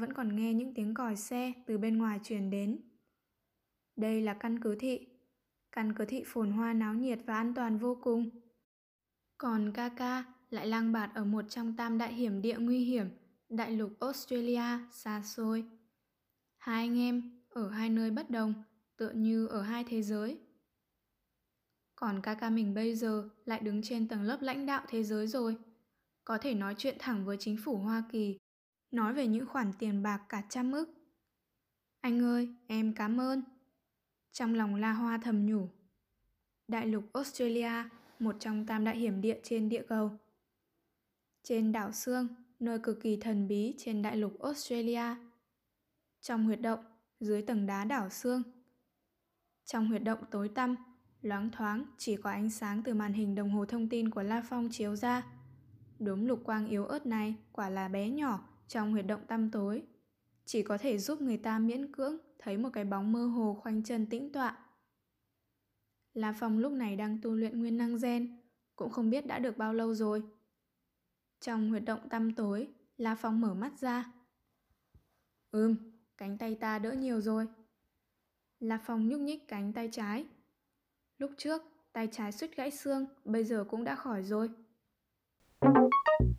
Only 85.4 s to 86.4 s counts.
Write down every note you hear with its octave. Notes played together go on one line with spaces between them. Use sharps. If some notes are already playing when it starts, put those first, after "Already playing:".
C#3 C4 C#4
B3 C4 G4 A4
C#6
D#5 A#5
B1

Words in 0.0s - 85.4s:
vẫn còn nghe những tiếng còi xe từ bên ngoài truyền đến. Đây là căn cứ thị. Căn cứ thị phồn hoa náo nhiệt và an toàn vô cùng. Còn Kaka lại lang bạt ở một trong tam đại hiểm địa nguy hiểm, đại lục Australia xa xôi. Hai anh em ở hai nơi bất đồng, tựa như ở hai thế giới. Còn kaka mình bây giờ lại đứng trên tầng lớp lãnh đạo thế giới rồi. Có thể nói chuyện thẳng với chính phủ Hoa Kỳ, nói về những khoản tiền bạc cả trăm ức. Anh ơi, em cảm ơn. Trong lòng La Hoa thầm nhủ. Đại lục Australia, một trong tam đại hiểm địa trên địa cầu. Trên đảo Sương, nơi cực kỳ thần bí trên đại lục Australia, trong huyệt động, dưới tầng đá đảo xương. Trong huyệt động tối tăm, loáng thoáng chỉ có ánh sáng từ màn hình đồng hồ thông tin của La Phong chiếu ra. Đốm lục quang yếu ớt này quả là bé nhỏ trong huyệt động tăm tối. Chỉ có thể giúp người ta miễn cưỡng thấy một cái bóng mơ hồ khoanh chân tĩnh tọa. La Phong lúc này đang tu luyện nguyên năng gen, cũng không biết đã được bao lâu rồi. Trong huyệt động tăm tối, La Phong mở mắt ra. Ừm, Cánh tay ta đỡ nhiều rồi. La Phong nhúc nhích cánh tay trái. Lúc trước, tay trái suýt gãy xương, bây giờ cũng đã khỏi rồi.